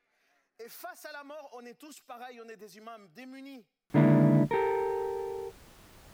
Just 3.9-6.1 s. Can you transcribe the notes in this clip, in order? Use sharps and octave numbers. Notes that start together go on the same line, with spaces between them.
D3 D#3 G#3 A#3 D4 E4
G4 A4 A#4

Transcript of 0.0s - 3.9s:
Et face à la mort, on est tous pareils, on est des humains démunis,